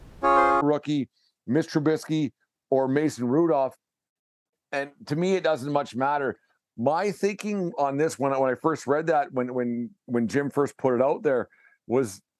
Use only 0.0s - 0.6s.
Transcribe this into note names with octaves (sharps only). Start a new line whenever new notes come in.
C#4 F4 G#4 C#5
C5